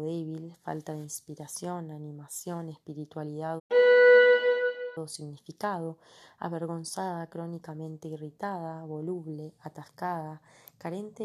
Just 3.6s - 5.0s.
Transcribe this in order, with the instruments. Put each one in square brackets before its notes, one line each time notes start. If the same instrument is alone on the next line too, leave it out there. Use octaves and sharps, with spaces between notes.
[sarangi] B4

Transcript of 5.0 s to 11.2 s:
o significado, avergonzada, crónicamente irritada, voluble, atascada, carente